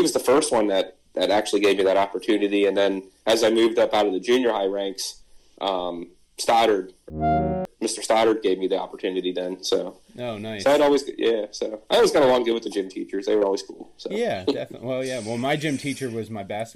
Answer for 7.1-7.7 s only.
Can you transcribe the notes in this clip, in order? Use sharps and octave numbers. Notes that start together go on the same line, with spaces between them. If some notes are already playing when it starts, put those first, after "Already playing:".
Already playing: D#2
F5
F#3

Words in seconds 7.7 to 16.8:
Mr. Stoddard, gave me the opportunity. Then so oh, nice. so I'd always yeah. So I always got along good with the gym teachers. They were always cool. So Yeah, definitely. Well, yeah. Well, my gym teacher was my bas-